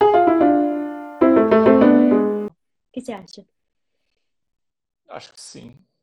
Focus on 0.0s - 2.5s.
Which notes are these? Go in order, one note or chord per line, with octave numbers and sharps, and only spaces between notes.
G#4
F4
E4
D4 F4
C4 E4
A3
A3
A3 C4
B3 D4
G#3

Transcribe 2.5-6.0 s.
O que você acha? Acho que sim.